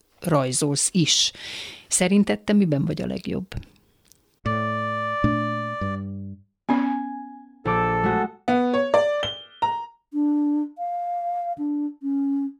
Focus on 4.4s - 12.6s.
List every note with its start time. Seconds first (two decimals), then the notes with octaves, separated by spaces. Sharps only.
4.46 A2 D5
5.24 A#2 A3 D4
5.81 G2
6.69 B3 C#4 G#5
7.65 A#1 A4 D6 E6
8.03 G#3 A3 F#4
8.48 B3
8.74 C#5
8.94 D5
9.23 G7
9.62 A#5
10.13 D4
10.78 F5
11.58 D4
12.03 C#4